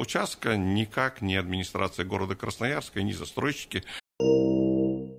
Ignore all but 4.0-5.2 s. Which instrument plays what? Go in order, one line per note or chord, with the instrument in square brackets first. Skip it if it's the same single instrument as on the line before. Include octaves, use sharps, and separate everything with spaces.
[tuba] C2 [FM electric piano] A#4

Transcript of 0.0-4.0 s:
участка никак не администрация города Красноярска, ни застройщики,